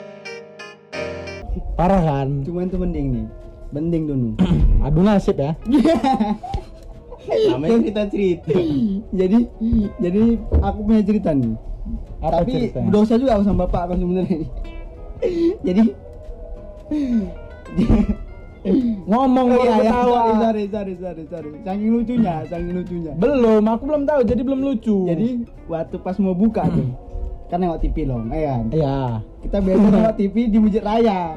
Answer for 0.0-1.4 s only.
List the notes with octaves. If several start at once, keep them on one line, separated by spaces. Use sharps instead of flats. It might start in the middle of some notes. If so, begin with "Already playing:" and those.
Already playing: G#2 D#3 G3 A#3
G4 A#4
F4 G#4
F2 C3 D#3 G3 A#3 D#4 G4
G4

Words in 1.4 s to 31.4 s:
Parah kan? Cuman tuh mending nih mending dulu. Aduh nasib ya. Namanya cerita cerita. Jadi jadi aku punya cerita nih. Apa tapi ceritanya? dosa juga aku sama bapak aku sebenarnya. Jadi ngomong Oh, iya, iya. ketawa. Sorry, sorry, sorry, sorry, sorry. Saking lucunya, saking lucunya. belum aku belum tahu jadi belum lucu. Jadi waktu pas mau buka tuh, kan nengok TV loh, eh kan? iya Kita biasa nengok TV di Bukit Raya.